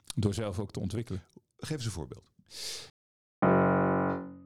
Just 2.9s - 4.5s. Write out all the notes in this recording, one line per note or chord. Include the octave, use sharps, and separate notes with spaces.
F#1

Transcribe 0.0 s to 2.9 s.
door zelf ook te ontwikkelen. Geef eens een voorbeeld.